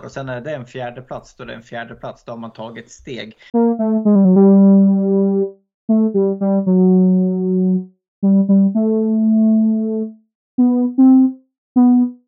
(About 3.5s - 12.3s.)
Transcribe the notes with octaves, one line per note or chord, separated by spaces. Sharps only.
A#3
A3
G#3
G3
F#3
G3
A3
G3
G3
F#3
G3
G3
A3
B3
C4
B3